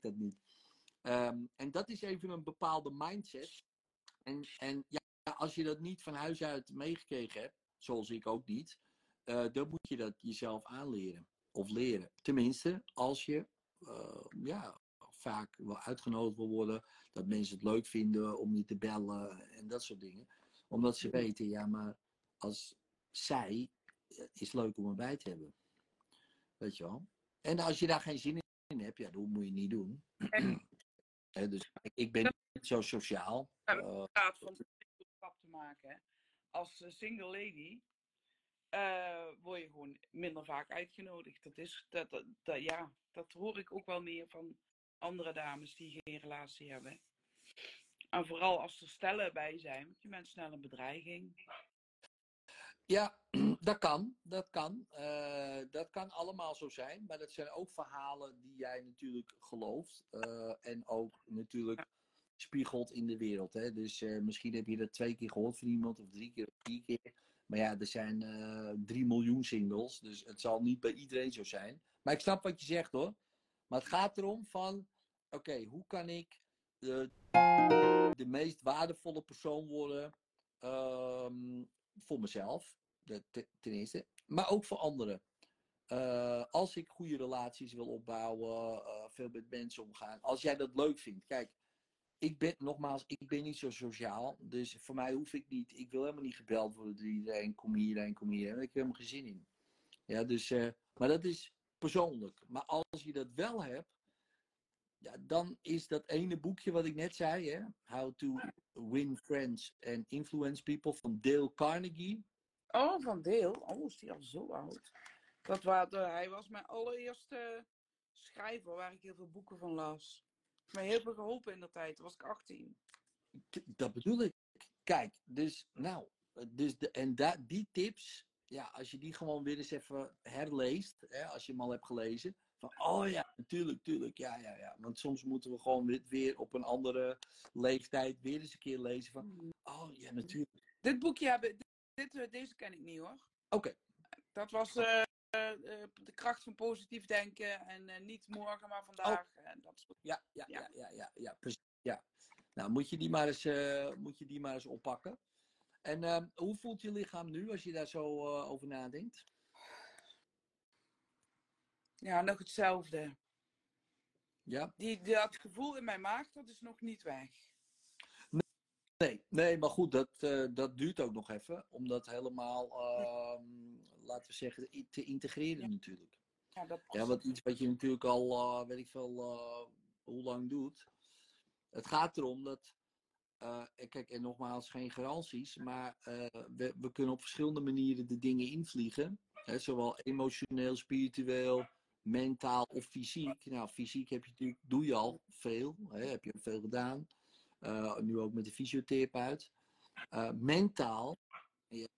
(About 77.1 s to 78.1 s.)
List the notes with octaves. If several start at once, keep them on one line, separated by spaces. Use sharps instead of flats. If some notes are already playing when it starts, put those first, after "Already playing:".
F3 F5 G#5
D#4
F#4 A#4
F3